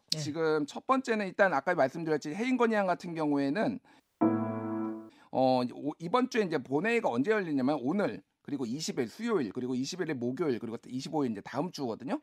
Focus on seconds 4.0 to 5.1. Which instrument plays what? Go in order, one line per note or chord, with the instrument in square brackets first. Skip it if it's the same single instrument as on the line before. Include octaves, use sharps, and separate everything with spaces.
[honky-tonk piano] A2 A#3 B3 E4